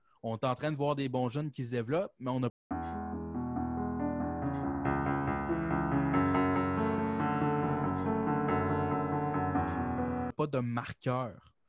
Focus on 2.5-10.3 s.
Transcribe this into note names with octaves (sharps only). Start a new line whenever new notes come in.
E2
G#3
E2
B2
E2
G#3
D4
E2
C#3
C#2
C#2
C#2
C#2
E3
C#2
C#3
F#2
F#2
F#2
A3
A3
D3
D3
F#1
F#2
A3
D3
F#2
D3
F#2
D3
F#2
E2
B2
B3